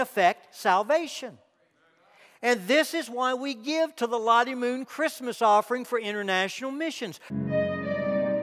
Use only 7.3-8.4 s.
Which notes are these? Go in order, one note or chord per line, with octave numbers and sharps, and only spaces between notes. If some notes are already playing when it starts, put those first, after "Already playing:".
Already playing: F#2 C#3 E3 G#3
D#5
B2 G3 C4 D#4 D5